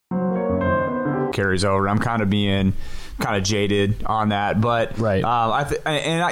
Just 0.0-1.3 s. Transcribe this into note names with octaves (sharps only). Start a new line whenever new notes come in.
F#3 C5
A#3
C#5
F#2
C5
D#3
B3 C5
D3
G4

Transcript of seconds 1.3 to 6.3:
carries over. I'm kind of being kind of jaded on that, but Right. Um, I th- and I,